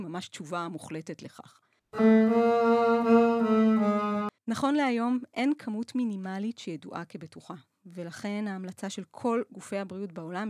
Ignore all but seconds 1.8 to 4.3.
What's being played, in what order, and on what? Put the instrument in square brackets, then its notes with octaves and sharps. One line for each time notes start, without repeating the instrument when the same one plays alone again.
[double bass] A3
A#3
A#3
A3
G#3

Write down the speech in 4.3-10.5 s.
נכון להיום, אין כמות מינימלית שידועה כבטוחה, ולכן ההמלצה של כל גופי הבריאות בעולם